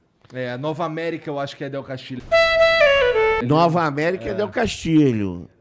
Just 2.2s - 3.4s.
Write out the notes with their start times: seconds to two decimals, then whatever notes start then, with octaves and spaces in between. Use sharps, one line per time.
2.32 E5
2.59 E5
2.81 D5
2.86 C#5
3.02 B4
3.14 A4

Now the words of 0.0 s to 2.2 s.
É, Nova América eu acho que é Del Castilho.